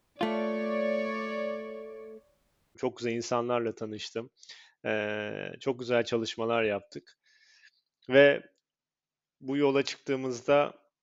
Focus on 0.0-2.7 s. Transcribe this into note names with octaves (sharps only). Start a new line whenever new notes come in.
A3 F4 C#5 D5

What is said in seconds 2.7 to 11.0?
Çok güzel insanlarla tanıştım. Çok güzel çalışmalar yaptık. Ve bu yola çıktığımızda